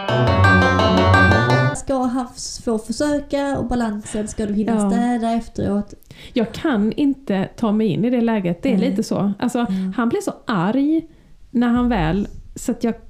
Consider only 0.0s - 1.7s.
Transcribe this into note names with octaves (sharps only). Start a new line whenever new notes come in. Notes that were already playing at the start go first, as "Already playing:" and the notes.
Already playing: G3
B2 A3
F#2 F#3
G2
F#2 G4
F#2 C4
A3
F#2
F#3
G2
F#2 G4
A2 D4
B2
C3 D4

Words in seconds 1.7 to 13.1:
Ska han få försöka och balansen, ska du hinna Ja. städa efteråt? Jag kan inte ta mig in i det läget, det är Nej. lite så. Alltså, Mm. Han blir så arg när han väl, så att jag,